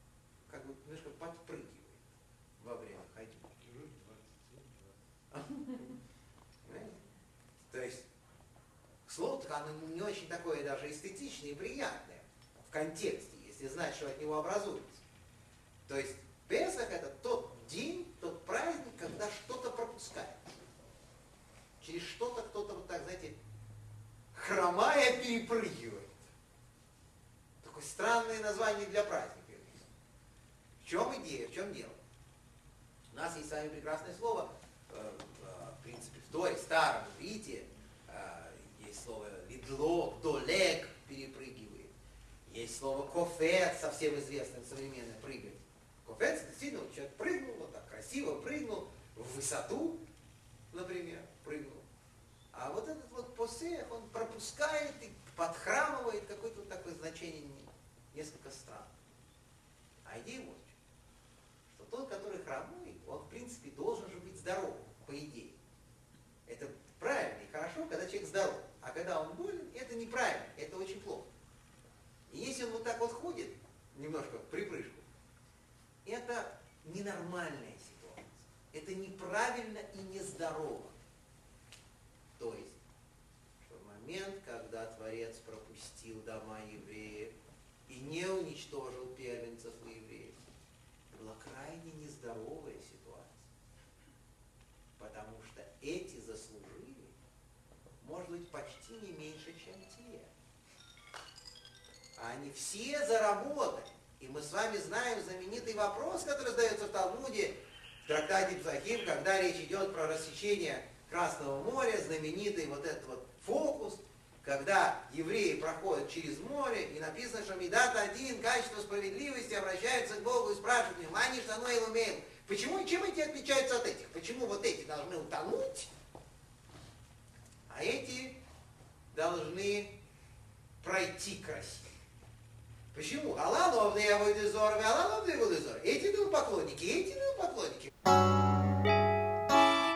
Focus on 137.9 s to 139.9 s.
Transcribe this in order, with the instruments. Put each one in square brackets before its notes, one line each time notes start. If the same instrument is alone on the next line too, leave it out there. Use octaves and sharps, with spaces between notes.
[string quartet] G2 [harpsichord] F#3 C#4 [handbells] B5 E6
[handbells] G#4 E5 G#5
[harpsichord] C#4 [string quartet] E4 A5 D6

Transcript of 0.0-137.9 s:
Как бы немножко подпрыгивает во время ходьбы. То есть слово-то оно не очень такое даже эстетичное и приятное в контексте, если знать, что от него образуется. То есть Песах это тот день, тот праздник, когда что-то пропускает. Через что-то кто-то вот так, знаете, хромая перепрыгивает. Такое странное название для праздника. В чем идея, в чем дело? У нас есть с вами прекрасное слово, э, э, в принципе, в Торе, старом есть слово лидло, долег, перепрыгивает. Есть слово кофет, совсем известное современное, прыгает. Кофет, действительно, человек прыгнул, вот так красиво прыгнул, в высоту, например, прыгнул. А вот этот вот посех, он пропускает и подхрамывает какое-то такое значение несколько странное. А идея вот что тот, который хромой, он в принципе должен же быть здоров, по идее. Это правильно и хорошо, когда человек здоров. А когда он болен, это неправильно, это очень плохо. И если он вот так вот ходит, немножко в припрыжку, это ненормальная ситуация. Это неправильно и нездорово. То есть, в момент, когда Творец пропустил дома евреев и не уничтожил первенцев и евреев, была крайне нездоровая ситуация. Потому что эти заслужили, быть, почти не меньше, чем те. А они все заработали. И мы с вами знаем знаменитый вопрос, который задается в Талмуде, в трактате Псахим, когда речь идет про рассечение Красного моря, знаменитый вот этот вот фокус, когда евреи проходят через море, и написано, что Медат один, качество справедливости, обращаются к Богу и спрашивают, внимание, что оно и умеем. Почему, чем эти отличаются от этих? Почему вот эти должны утонуть, а эти должны пройти красиво? Почему? Аллановные Авойдезор, Аллановные Авойдезор. Эти поклонники, эти поклонники.